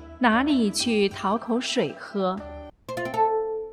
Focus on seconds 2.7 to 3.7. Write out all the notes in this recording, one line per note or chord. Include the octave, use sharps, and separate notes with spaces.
C5
F4
C4
A4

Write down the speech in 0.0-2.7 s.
哪里去讨口水喝？